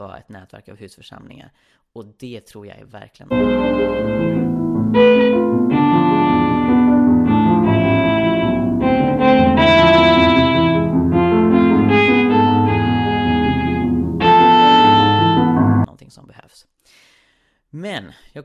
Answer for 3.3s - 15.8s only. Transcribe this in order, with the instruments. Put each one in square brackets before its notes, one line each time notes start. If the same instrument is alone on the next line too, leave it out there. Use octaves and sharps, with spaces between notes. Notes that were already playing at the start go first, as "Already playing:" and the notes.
Already playing: [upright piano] B1 [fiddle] C5
[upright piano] G#3
D4
G#4
A2
E3
B3
E4
A2
[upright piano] A3 [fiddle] B4
[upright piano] C4
F4
B2
[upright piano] D3 [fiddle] D4
[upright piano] F3
G#3
E2
B2
B3
D4
E2
[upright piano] A2 [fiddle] D4
[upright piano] F3
[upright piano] A1 [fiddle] E4
[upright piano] A1
A2
F3
B1
B1
[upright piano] D2 [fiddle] C4
[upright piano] D3
[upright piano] A3 [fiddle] C4
[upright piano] E1
[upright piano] D3 [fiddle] E4
[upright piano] F3
B3
F2
C3
E3
G#3
F2
[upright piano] F3 [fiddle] F4
[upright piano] A3
[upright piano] C4 [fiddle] F4
[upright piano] G#2
[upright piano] G#3 [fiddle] G#4
[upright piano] B3
[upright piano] G#2 [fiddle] A4
[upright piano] G#2
[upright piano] E2 [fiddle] G#4
[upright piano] B2
G#3
E1
C3
F3
E2
E2
[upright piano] F3 [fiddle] A4
[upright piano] B3
D4
G#2
G#2
E3
B3
G#1